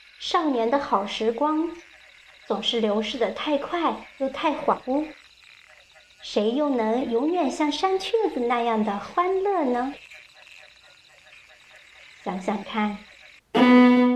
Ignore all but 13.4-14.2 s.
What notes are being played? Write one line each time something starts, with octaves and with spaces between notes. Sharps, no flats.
B3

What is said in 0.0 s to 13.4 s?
少年的好时光总是流逝的太快又太恍惚，谁又能永远像山雀子那样的欢乐呢？想想看，